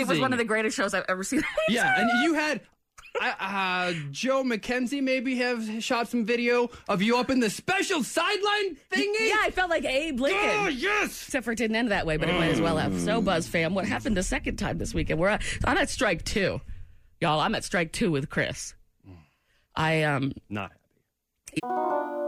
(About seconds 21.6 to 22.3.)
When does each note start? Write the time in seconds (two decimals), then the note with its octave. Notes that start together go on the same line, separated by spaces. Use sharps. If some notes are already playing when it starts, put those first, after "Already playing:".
21.63 B3
21.69 F#4
21.76 D#4
21.83 F4
21.90 D4